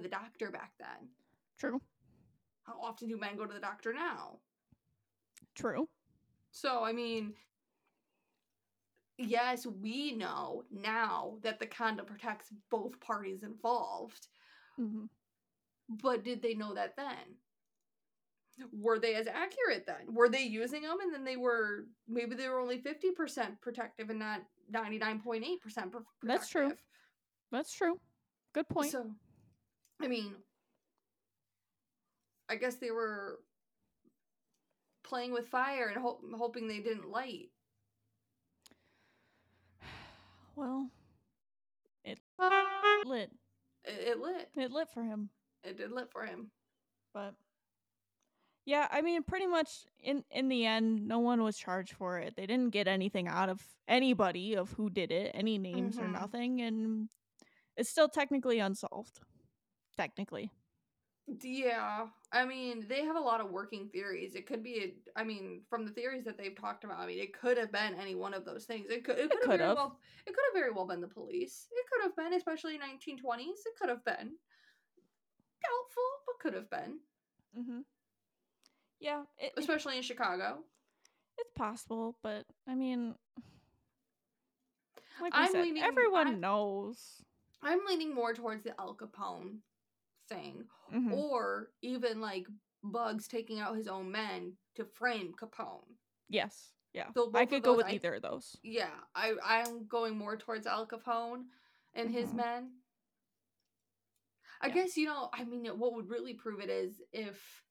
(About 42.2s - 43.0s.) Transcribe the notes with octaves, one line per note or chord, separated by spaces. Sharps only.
F#4
G4
G#4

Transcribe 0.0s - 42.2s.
the doctor back then? True. How often do men go to the doctor now? True. So I mean yes, we know now that the condom protects both parties involved, hmm but did they know that then? Were they as accurate then? Were they using them and then they were maybe they were only 50% protective and not 99.8% protective? That's true. That's true. Good point. So, I mean, I guess they were playing with fire and ho- hoping they didn't light. well, it